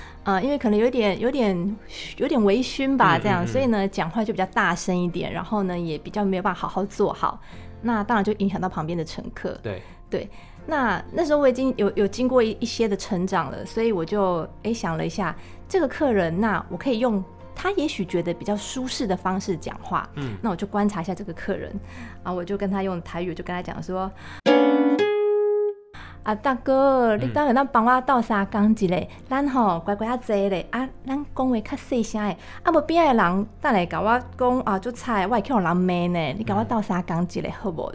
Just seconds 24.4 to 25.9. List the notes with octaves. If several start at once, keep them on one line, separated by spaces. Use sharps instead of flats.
A#3 B3 C#4 D4
G#4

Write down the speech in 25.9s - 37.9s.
啊，大哥，你当然咱帮我倒三缸一个，咱吼乖乖啊坐咧，啊，咱讲话较细声诶，啊，无边仔的人等下甲我讲啊，做菜我会去互人骂呢，你甲我倒三缸一个好无？